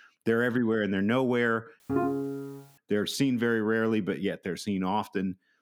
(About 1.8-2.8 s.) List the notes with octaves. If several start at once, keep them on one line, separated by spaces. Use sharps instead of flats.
C#3
F4
C#3